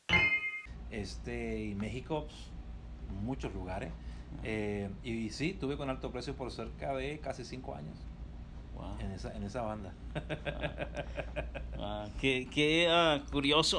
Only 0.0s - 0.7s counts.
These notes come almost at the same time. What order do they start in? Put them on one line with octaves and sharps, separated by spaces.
F#7 C7 D#7